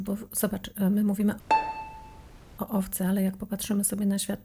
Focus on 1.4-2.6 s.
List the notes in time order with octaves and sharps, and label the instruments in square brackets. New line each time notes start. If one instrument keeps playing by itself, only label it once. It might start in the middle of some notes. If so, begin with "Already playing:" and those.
[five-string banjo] A5